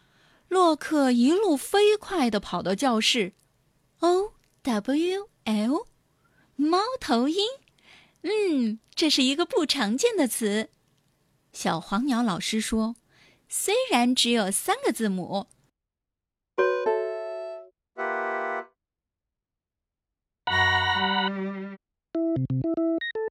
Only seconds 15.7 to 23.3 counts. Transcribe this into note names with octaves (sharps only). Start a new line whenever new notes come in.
F#4 B4 C#5
A4 E5
A#3 F4 G4 B4 E5 F#5
F#2 F#5 A#5 B5 C#6 A#6
G3
E4
C3
C3
E4
E4
A#6
A4